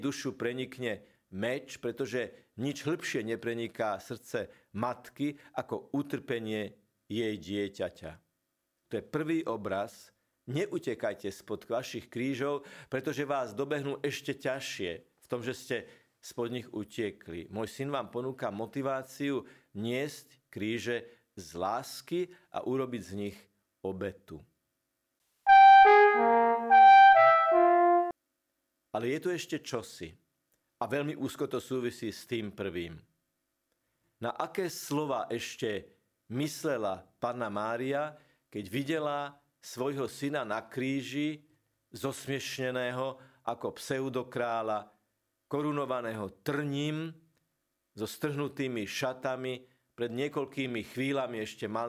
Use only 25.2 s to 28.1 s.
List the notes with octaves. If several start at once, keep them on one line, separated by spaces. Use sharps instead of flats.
G5
G#4
A#3
G5
E5
F4